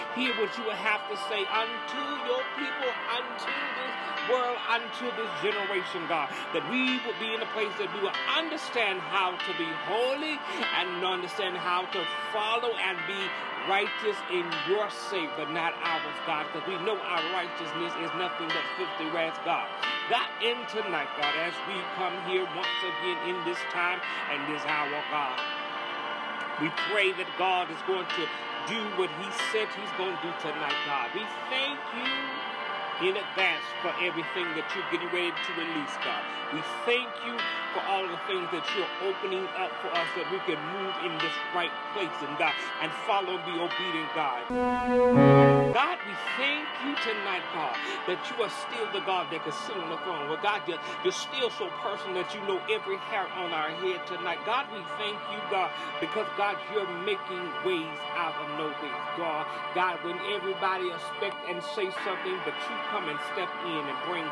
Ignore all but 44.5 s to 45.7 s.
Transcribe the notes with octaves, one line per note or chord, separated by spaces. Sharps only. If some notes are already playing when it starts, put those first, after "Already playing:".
Already playing: B3
C#3 B3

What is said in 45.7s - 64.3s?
God, we thank you tonight, God, that you are still the God that can sit on the throne. Well, God, you're, you're still so personal that you know every hair on our head tonight. God, we thank you, God, because God, you're making ways out of no ways, God. God, when everybody expect and say something, but you come and step in and bring